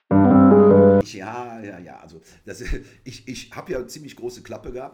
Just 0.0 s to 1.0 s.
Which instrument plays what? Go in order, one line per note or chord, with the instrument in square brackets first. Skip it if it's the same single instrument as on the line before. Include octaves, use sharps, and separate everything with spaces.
[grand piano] G2 [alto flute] D4
[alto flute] B3
[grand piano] G2 [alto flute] C4
[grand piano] G#3 [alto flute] G#4
[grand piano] G2 [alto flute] B4